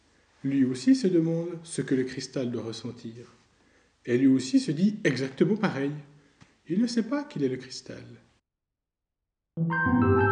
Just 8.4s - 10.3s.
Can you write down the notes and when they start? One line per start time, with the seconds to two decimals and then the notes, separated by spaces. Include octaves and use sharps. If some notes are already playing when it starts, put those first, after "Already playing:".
9.57 E3
9.70 A#5 C6 G6
9.86 F#2 A2 B3 C4
10.02 G#2 G4 E6
10.16 G#5 A5 E6 G6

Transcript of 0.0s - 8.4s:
Lui aussi se demande ce que le cristal doit ressentir. Et lui aussi se dit exactement pareil. Il ne sait pas qu'il est le cristal.